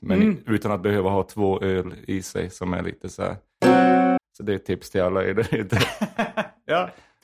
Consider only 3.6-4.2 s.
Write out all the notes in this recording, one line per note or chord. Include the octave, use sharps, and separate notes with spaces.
F#3 C4 F#4